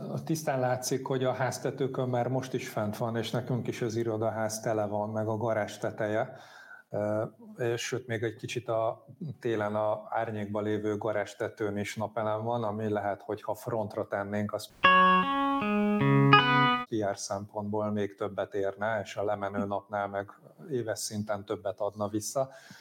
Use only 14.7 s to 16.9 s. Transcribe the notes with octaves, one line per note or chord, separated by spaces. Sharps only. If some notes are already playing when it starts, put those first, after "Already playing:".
F#3 C#5
C#4
G#3
C#3
G#4
B3 B4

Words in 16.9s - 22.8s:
PR szempontból még többet érne, és a lemenő napnál meg éves szinten többet adna vissza,